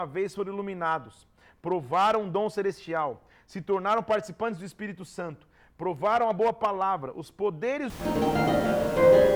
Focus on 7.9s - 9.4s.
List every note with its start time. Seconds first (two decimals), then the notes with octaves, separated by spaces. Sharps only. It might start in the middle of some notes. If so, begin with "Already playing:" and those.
8.00 F2
8.05 D#4
8.15 D#3
8.22 G5
8.32 F2 F5
8.47 G3 D#5
8.64 F2 F5
8.80 D#3
8.96 F2 C5
9.12 G3 G#4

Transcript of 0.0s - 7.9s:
vez foram iluminados, provaram o dom celestial, se tornaram participantes do Espírito Santo, provaram a boa palavra, os poderes